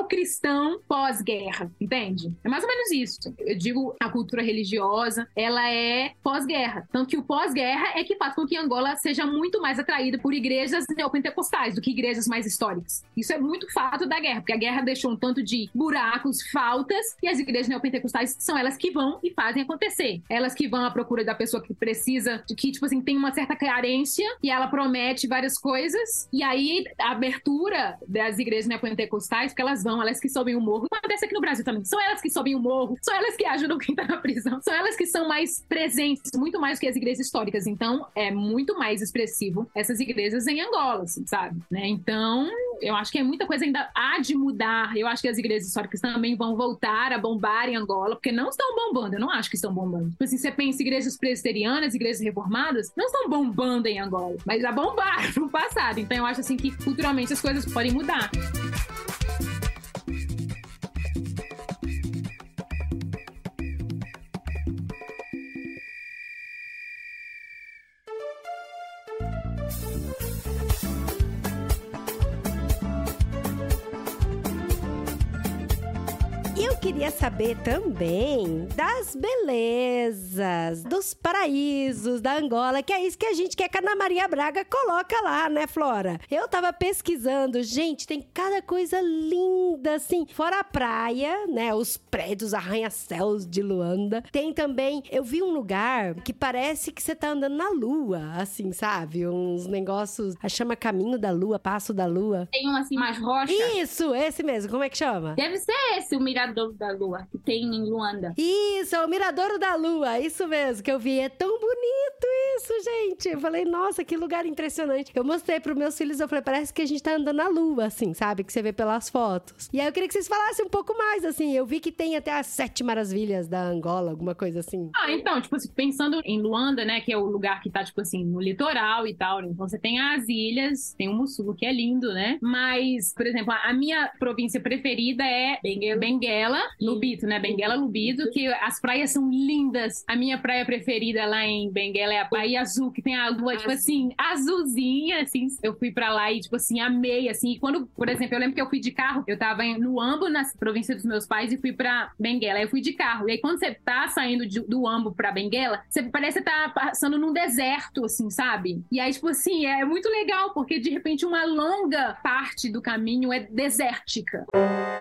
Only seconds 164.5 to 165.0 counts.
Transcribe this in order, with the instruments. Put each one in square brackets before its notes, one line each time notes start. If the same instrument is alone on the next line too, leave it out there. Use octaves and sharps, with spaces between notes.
[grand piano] G3 [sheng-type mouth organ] G#4 C5 D#5 F#5 A5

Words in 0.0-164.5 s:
o cristão pós-guerra, entende? É mais ou menos isso. Eu digo a cultura religiosa, ela é pós-guerra. Tanto que o pós-guerra é que faz com que Angola seja muito mais atraída por igrejas neopentecostais do que igrejas mais históricas. Isso é muito fato da guerra, porque a guerra deixou um tanto de buracos, faltas, e as igrejas neopentecostais são elas que vão e fazem acontecer. Elas que vão à procura da pessoa que precisa, de que, tipo assim, tem uma certa carência, e ela promete várias coisas, e aí a abertura das igrejas neopentecostais, porque elas vão, elas que sobem o morro, acontece aqui no Brasil também, são elas que sobem o morro, são elas que ajudam quem tá na prisão, são elas que são mais presentes, muito mais que as igrejas históricas, então é muito mais expressivo essas igrejas em Angola, assim, sabe? Né? Então, eu acho que é muita coisa ainda há de mudar, eu acho que as igrejas históricas também vão voltar a bombar em Angola, porque não estão bombando, eu não acho que estão bombando. Tipo assim, você pensa igrejas presbiterianas, igrejas reformadas, não estão bombando em Angola, mas já no passado, então eu acho assim que culturalmente as coisas podem mudar. Queria saber também das belezas, dos paraísos da Angola, que é isso que a gente quer que a Ana Maria Braga coloca lá, né, Flora? Eu tava pesquisando, gente, tem cada coisa linda, assim. Fora a praia, né, os prédios, arranha-céus de Luanda. Tem também, eu vi um lugar que parece que você tá andando na lua, assim, sabe? Uns negócios, a chama Caminho da Lua, Passo da Lua. Tem um assim mais rocha. Isso, esse mesmo, como é que chama? Deve ser esse o Mirador da Lua que tem em Luanda. Isso, é o Miradouro da Lua, isso mesmo que eu vi. É tão bonito isso, gente. Eu falei, nossa, que lugar impressionante. Eu mostrei pros meus filhos, eu falei, parece que a gente tá andando na lua, assim, sabe? Que você vê pelas fotos. E aí eu queria que vocês falassem um pouco mais, assim. Eu vi que tem até as sete maravilhas da Angola, alguma coisa assim. Ah, então, tipo assim, pensando em Luanda, né, que é o lugar que tá, tipo assim, no litoral e tal, né? então você tem as ilhas, tem o Mussulo, que é lindo, né? Mas, por exemplo, a minha província preferida é Benguela. Benguela, Lubito, né? Benguela, Lubito, que as praias são lindas. A minha praia preferida lá em Benguela é a Praia Azul, que tem a lua, tipo assim, azulzinha, assim. Eu fui pra lá e, tipo assim, amei, assim. E quando, por exemplo, eu lembro que eu fui de carro, eu tava em- no Ambo, na província dos meus pais, e fui pra Benguela. Aí eu fui de carro. E aí, quando você tá saindo de- do Ambo pra Benguela, você parece que tá passando num deserto, assim, sabe? E aí, tipo assim, é muito legal, porque de repente uma longa parte do caminho é desértica.